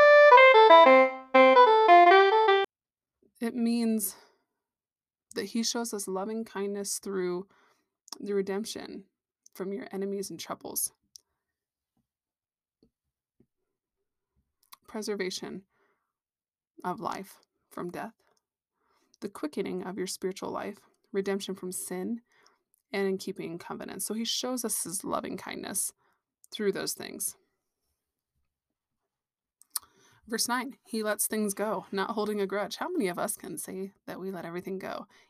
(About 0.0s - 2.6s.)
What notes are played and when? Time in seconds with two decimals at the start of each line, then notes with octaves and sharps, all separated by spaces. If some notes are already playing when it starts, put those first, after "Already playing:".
Already playing: D5
0.32 B4
0.37 C5
0.54 A4
0.70 E4
0.86 C4
1.35 C4
1.56 B4
1.67 A4
1.88 F4
2.06 F4
2.11 G4
2.32 A4
2.48 G4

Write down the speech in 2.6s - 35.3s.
it means that he shows us loving kindness through the redemption from your enemies and troubles, preservation of life from death, the quickening of your spiritual life, redemption from sin, and in keeping covenants. So he shows us his loving kindness through those things. Verse 9, he lets things go, not holding a grudge. How many of us can say that we let everything go,